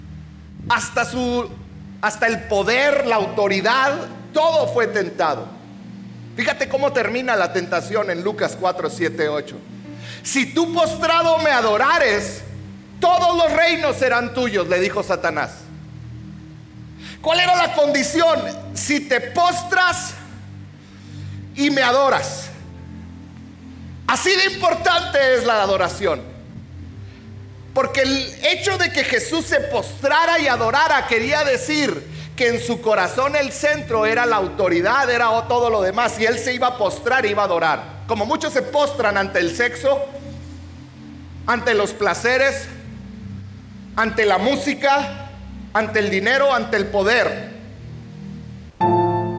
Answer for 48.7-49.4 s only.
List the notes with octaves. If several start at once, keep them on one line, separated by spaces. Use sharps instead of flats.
A2 F3 A5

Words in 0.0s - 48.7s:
hasta su hasta el poder, la autoridad, todo fue tentado. Fíjate cómo termina la tentación en Lucas 4, 7, 8. Si tú postrado me adorares, todos los reinos serán tuyos, le dijo Satanás. ¿Cuál era la condición? Si te postras y me adoras. Así de importante es la adoración. Porque el hecho de que Jesús se postrara y adorara quería decir que en su corazón el centro era la autoridad, era todo lo demás. Y él se iba a postrar y iba a adorar. Como muchos se postran ante el sexo, ante los placeres, ante la música, ante el dinero, ante el poder.